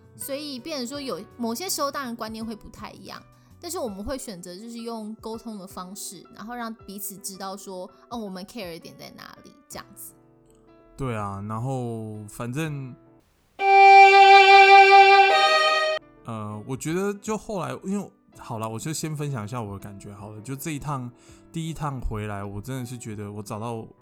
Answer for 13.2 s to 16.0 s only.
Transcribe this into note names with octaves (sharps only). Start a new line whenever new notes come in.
G4
D#5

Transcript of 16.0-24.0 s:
呃，我觉得就后来，因为好了，我就先分享一下我的感觉好了。就这一趟第一趟回来，我真的是觉得我找到